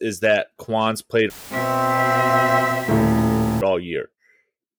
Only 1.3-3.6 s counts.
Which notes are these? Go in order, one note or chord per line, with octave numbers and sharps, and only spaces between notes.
B2 C4 E5
D#1 A2